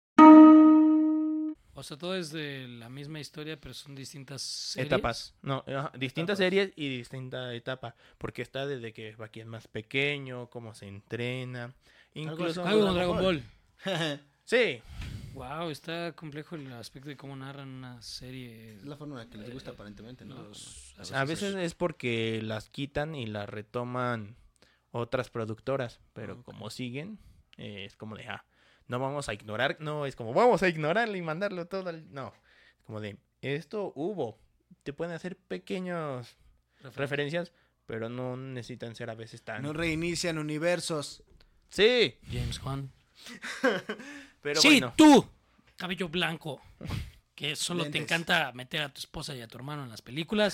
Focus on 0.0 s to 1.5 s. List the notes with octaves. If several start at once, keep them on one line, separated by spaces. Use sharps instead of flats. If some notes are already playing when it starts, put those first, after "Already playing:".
D#4